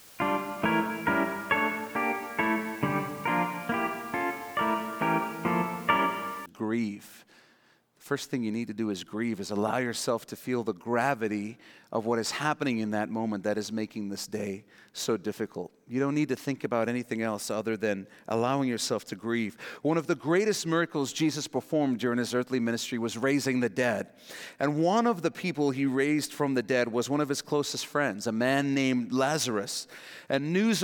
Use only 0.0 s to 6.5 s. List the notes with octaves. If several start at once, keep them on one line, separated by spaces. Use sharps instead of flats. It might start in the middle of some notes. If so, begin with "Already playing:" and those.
G3 D4 F4
E3 A3 E4 A#4 C#5
G3 C#4 E4 A#4
A3 D4 A4 C#5
A#3 D4 G4
A3 E4 A4 C#5
D3 G3 C#4 G4
F3 A#3 D4 F4 A#4
A#3 E4 G4
C#4 F4 A4
A3 E4 A#4 D5
E3 A3 C#4 G4 A#4
F3 A#3 E4 A4
G3 C#4 E4 A#4 D5